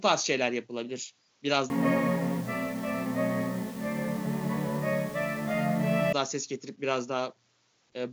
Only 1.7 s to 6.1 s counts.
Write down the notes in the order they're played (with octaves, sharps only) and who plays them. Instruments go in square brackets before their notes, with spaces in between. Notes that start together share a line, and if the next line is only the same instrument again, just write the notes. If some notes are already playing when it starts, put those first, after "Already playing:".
Already playing: [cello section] C#3 F3 A#3 C#4
C#5 D#5
B2 F#3 A3 C4 D5 E5
D5 E5
C#5 D#5
D3 F#3 A3 C5 D5
B4 C#5
C#5 D#5
D3 F3 A3 D5 E5
D#5 F5
D5 E5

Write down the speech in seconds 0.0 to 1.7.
tarz şeyler yapılabilir. Biraz